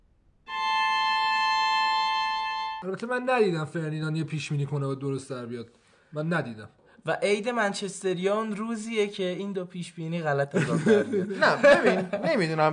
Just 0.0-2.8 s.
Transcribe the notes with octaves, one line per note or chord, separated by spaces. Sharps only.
A5 C6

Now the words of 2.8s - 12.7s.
البته من ندیدم فردیناند یه پیش‌بینی کنه و درست در بیاد. من ندیدم. و عید منچستریان روزیه که این دو پیش بینی غلط بیاد. نه ببین نمی‌دونم.